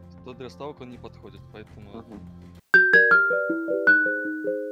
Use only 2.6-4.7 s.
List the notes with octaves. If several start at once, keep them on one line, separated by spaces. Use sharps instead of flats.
F#4 G6
A#4 D5 G#6
G4 F6
B4 D5
E4
G4 B4 D5
D#4 F#6
G#4 C5
D#4
G#4 C5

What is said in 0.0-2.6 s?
то для ставок он не подходит, поэтому Мгм.